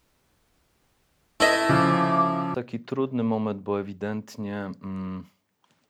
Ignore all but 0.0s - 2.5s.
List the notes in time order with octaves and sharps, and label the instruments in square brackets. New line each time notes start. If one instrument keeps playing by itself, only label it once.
[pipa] A3 D#5 E5 [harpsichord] E4
[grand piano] C#3 F3 [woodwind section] D6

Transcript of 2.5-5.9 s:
taki trudny moment, bo ewidentnie mm,